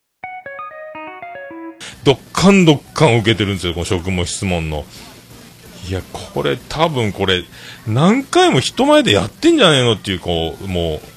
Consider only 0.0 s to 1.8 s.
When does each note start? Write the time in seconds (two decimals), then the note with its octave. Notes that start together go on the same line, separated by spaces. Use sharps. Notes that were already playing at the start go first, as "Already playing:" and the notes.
0.24 F#5
0.46 C#5
0.59 D#6
0.71 D#5
0.95 D#4
1.07 F#4
1.22 F5
1.35 C#5
1.51 E4